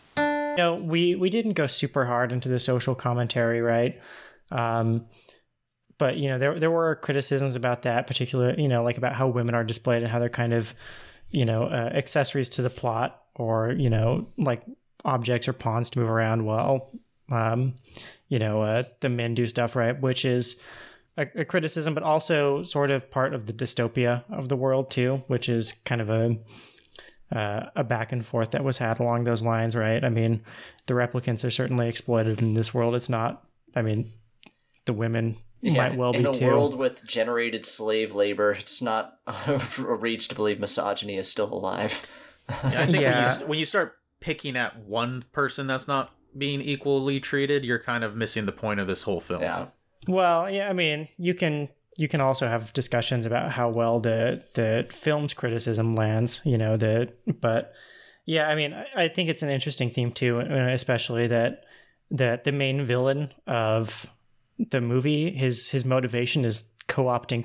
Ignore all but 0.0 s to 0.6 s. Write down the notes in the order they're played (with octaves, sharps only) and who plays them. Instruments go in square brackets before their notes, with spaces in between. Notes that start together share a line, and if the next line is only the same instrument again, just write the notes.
[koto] D4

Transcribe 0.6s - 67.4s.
know, we we didn't go super hard into the social commentary, right? Um, but you know, there there were criticisms about that particular, you know, like about how women are displayed and how they're kind of, you know, uh, accessories to the plot, or you know, like objects or pawns to move around while, um, you know, uh, the men do stuff, right? Which is a, a criticism, but also sort of part of the dystopia of the world too, which is kind of a uh, a back and forth that was had along those lines, right? I mean, the replicants are certainly exploited in this world. It's not. I mean, the women might well in be a too. world with generated slave labor, it's not a reach to believe misogyny is still alive. Yeah, I think when, you, when you start picking at one person that's not being equally treated, you're kind of missing the point of this whole film. Yeah. Well, yeah, I mean, you can you can also have discussions about how well the the film's criticism lands, you know, the but yeah, I mean, I, I think it's an interesting theme too, uh, especially that that the main villain of the movie his his motivation is co-opting